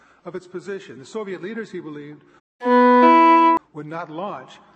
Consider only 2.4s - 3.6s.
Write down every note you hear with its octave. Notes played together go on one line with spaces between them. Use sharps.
B3
E4